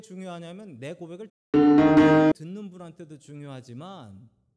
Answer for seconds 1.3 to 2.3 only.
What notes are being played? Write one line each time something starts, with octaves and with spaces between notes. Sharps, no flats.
D3
D#3
D#3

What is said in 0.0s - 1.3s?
중요하냐면 내 고백을